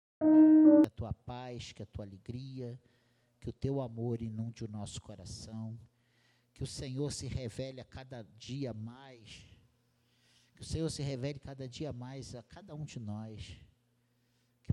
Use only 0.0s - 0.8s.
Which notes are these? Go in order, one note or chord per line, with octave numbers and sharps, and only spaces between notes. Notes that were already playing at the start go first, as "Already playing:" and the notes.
D#4
D4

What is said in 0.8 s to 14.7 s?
a tua paz, que a tua alegria, que o teu amor inunde o nosso coração, que o Senhor se revele a cada dia mais, que o Senhor se revele cada dia mais a cada um de nós que